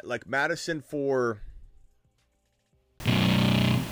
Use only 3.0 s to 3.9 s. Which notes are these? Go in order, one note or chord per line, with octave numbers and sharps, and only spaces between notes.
F#2 B2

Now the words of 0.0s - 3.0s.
like Mattison for.